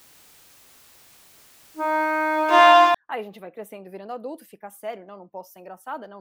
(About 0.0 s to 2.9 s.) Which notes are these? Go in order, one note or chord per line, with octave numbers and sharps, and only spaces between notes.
D#4
F4